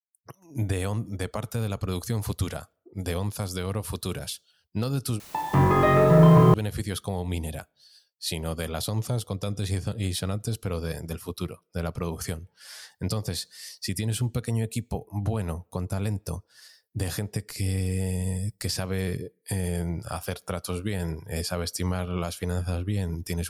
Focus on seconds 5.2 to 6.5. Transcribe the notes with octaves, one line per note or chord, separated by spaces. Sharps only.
A5
F#1
G#4
D#5
A4
E3
C6
B2